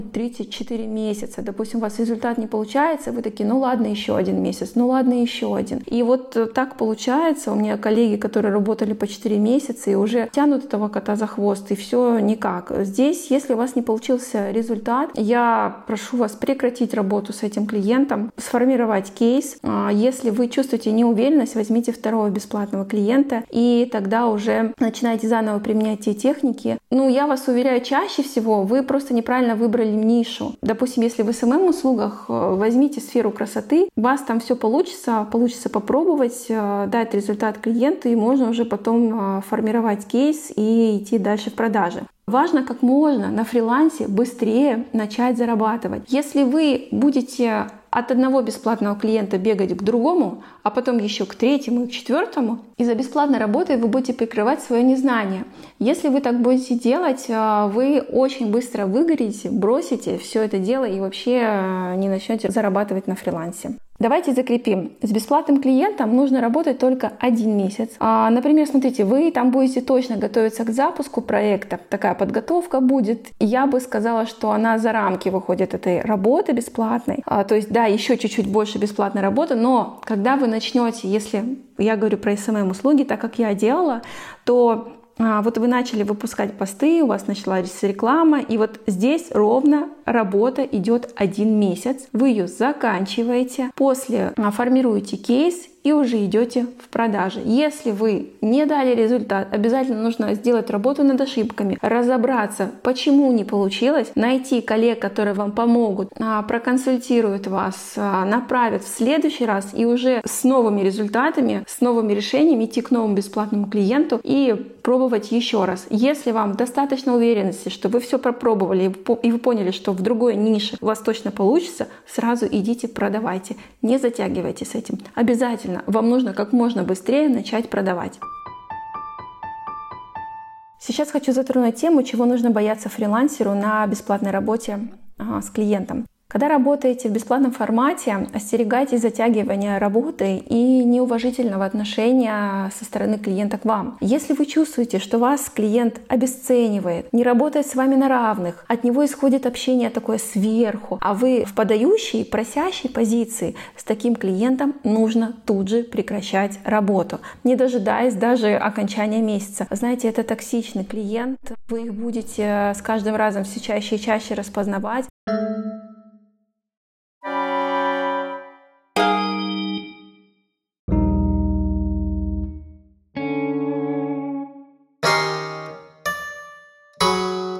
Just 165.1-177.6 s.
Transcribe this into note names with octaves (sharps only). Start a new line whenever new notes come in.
G#3 A3 E5
F#3 C#4 D5 G5 B5
G3 A#3 D#4 G#4 F5
A#1 D#2 G3 D#4
D3 C#4
D#3 C#4 D#4 G4 C#5 C6
D5
F#3 G#4 B5 C#6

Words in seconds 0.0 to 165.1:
34 месяца. Допустим, у вас результат не получается, вы такие, ну ладно, еще один месяц, ну ладно, еще один. И вот э, так получается. У меня коллеги, которые работали по 4 месяца и уже тянут этого кота за хвост, и все никак. Здесь, если у вас не получился результат, я прошу вас прекратить работу с этим клиентом, сформировать кейс. А, если вы чувствуете неуверенность, возьмите второго бесплатного клиента, и тогда уже начинайте заново применять те техники. Ну, я вас уверяю, чаще всего вы просто не неправильно выбрали нишу. Допустим, если в СММ-услугах э, возьмите сферу красоты, у вас там все получится, получится попробовать, э, дать результат клиенту, и можно уже потом э, формировать кейс и идти дальше в продажи. Важно как можно на фрилансе быстрее начать зарабатывать. Если вы будете от одного бесплатного клиента бегать к другому, а потом еще к третьему и к четвертому, из-за бесплатной работы вы будете прикрывать свое незнание. Если вы так будете делать, а, вы очень быстро выгорите, бросите все это дело и вообще а, не начнете зарабатывать на фрилансе. Давайте закрепим. С бесплатным клиентом нужно работать только один месяц. А, например, смотрите, вы там будете точно готовиться к запуску проекта. Такая подготовка будет. Я бы сказала, что она за рамки выходит этой работы бесплатной. А, то есть, да, еще чуть-чуть больше бесплатной работы, но когда вы начнете, если я говорю про SMM-услуги, так как я делала, то а, вот вы начали выпускать посты, у вас началась реклама, и вот здесь ровно работа идет один месяц. Вы ее заканчиваете, после формируете кейс и уже идете в продажи. Если вы не дали результат, обязательно нужно сделать работу над ошибками, разобраться, почему не получилось, найти коллег, которые вам помогут, а, проконсультируют вас, а, направят в следующий раз и уже с новыми результатами, с новыми решениями идти к новому бесплатному клиенту и пробовать еще раз. Если вам достаточно уверенности, что вы все пропробовали и вы поняли, что в другой нише у вас точно получится, сразу идите продавайте. Не затягивайте с этим. Обязательно вам нужно как можно быстрее начать продавать. Сейчас хочу затронуть тему, чего нужно бояться фрилансеру на бесплатной работе с клиентом. Когда работаете в бесплатном формате, остерегайтесь затягивания работы и неуважительного отношения со стороны клиента к вам. Если вы чувствуете, что вас клиент обесценивает, не работает с вами на равных, от него исходит общение такое сверху, а вы в подающей, просящей позиции, с таким клиентом нужно тут же прекращать работу, не дожидаясь даже окончания месяца. Знаете, это токсичный клиент, вы их будете с каждым разом все чаще и чаще распознавать,